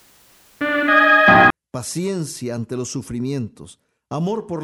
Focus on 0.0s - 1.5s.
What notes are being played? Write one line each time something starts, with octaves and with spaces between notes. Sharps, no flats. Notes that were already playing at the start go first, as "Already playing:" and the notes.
D4
D#5 G#5
D1 B1 G5